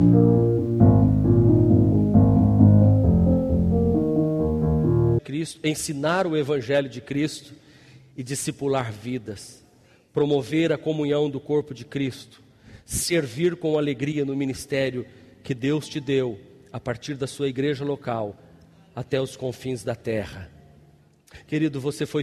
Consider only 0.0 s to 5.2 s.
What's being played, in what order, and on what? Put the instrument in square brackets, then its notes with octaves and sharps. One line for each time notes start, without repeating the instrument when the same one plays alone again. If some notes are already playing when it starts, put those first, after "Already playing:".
Already playing: [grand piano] A#1
A#3
A#2
A#2
G#1
G#1
A#2
D#4
G#1
G#3
G#1
G#1
G#2
C4
F1
C4
F1
A#3
D#3
D#3
D#2
D#2
A#2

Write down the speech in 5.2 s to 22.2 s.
Cristo, ensinar o evangelho de Cristo e discipular vidas, promover a comunhão do corpo de Cristo, servir com alegria no ministério que Deus te deu a partir da sua igreja local até os confins da terra. Querido, você foi